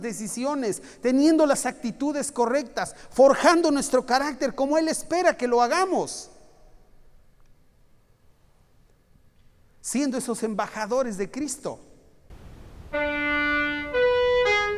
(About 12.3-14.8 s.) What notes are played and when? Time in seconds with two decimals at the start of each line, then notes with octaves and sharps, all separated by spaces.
12.93 D4
13.94 B4
14.44 G#4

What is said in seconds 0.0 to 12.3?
decisiones, teniendo las actitudes correctas, forjando nuestro carácter como Él espera que lo hagamos. siendo esos embajadores de Cristo,